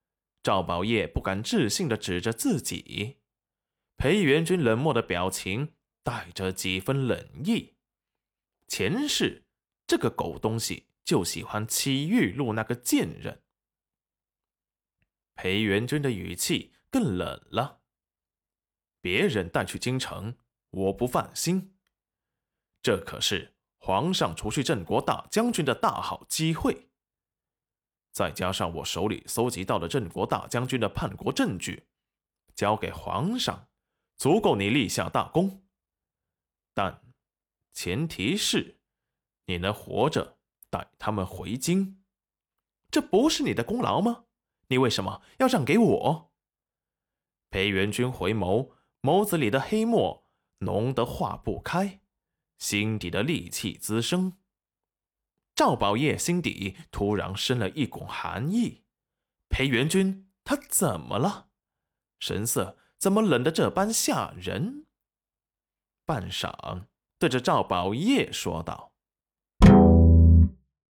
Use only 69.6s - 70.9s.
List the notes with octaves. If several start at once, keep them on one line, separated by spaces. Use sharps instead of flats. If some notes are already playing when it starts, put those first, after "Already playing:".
E2 G3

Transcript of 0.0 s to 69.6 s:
赵宝业不敢置信的指着自己。裴元军冷漠的表情带着几分冷意。前世这个狗东西。就喜欢戚玉露那个贱人。裴元君的语气更冷了。别人带去京城，我不放心。这可是皇上除去镇国大将军的大好机会。再加上我手里搜集到的镇国大将军的叛国证据，交给皇上，足够你立下大功。但前提是，你能活着。带他们回京，这不是你的功劳吗？你为什么要让给我？裴元君回眸，眸子里的黑墨浓得化不开，心底的戾气滋生。赵宝业心底突然生了一股寒意。裴元军他怎么了？神色怎么冷得这般吓人？半晌，对着赵宝业说道。